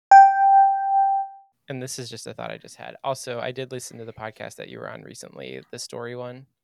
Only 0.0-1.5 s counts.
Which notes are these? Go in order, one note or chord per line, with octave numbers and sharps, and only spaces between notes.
G5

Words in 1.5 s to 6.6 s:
and this is just a thought I just had. Also, I did listen to the podcast that you were on recently, the story one.